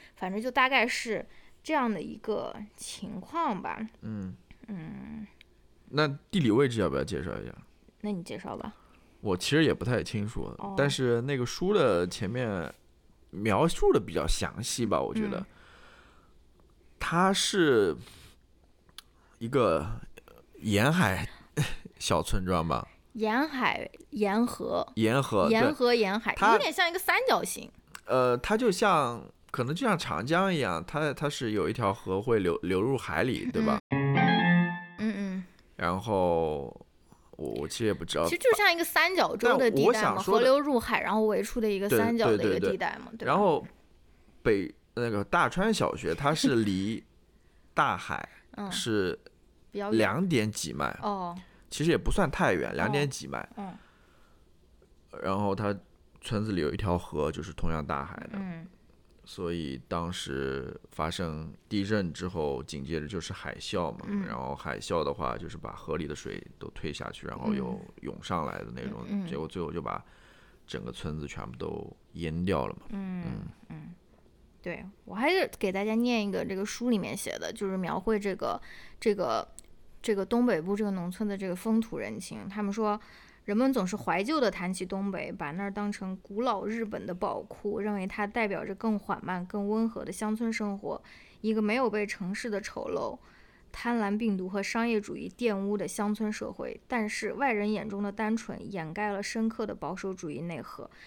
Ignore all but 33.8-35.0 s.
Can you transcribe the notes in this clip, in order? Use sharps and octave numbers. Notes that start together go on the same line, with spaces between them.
C#3
F3 A3 C4 G5
G#5
F3 A5